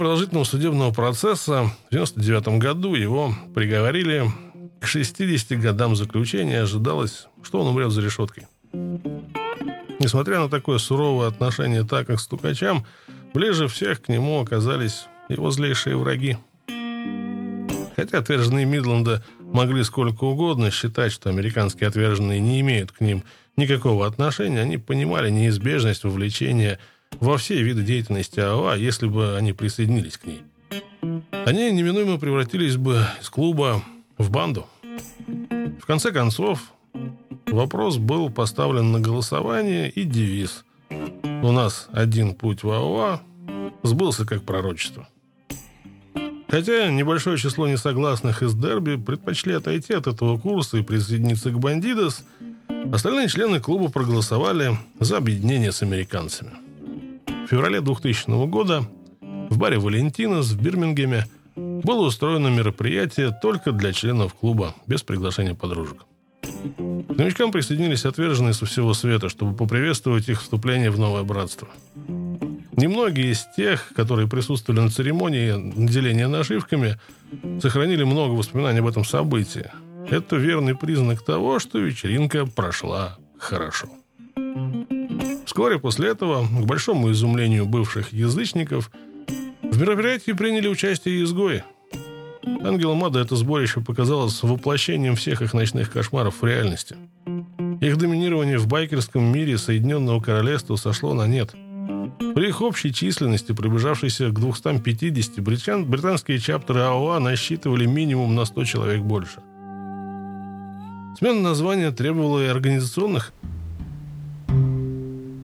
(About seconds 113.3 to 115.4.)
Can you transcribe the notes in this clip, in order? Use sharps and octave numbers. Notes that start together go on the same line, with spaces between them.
E2
D3
C3